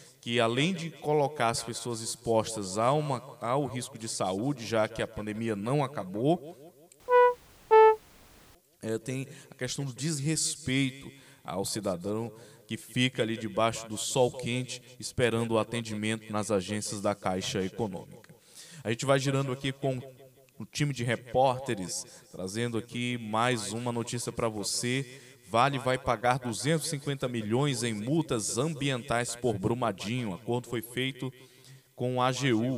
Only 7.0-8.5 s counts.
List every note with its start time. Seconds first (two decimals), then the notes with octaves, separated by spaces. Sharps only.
7.10 B4
7.71 A4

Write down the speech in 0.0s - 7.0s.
que além de colocar as pessoas expostas a uma, ao risco de saúde, já que a pandemia não acabou,